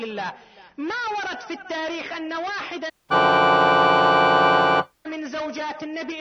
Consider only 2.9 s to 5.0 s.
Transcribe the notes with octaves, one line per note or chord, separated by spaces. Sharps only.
F#2 D3 F3 G5 D6 F#6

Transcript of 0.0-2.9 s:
الله ما ورد في التاريخ أن واحدة